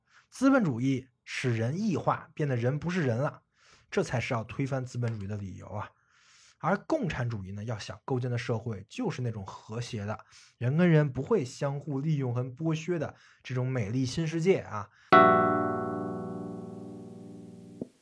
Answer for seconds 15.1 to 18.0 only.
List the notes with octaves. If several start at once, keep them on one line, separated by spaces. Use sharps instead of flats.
A#1 G2 F#4 E5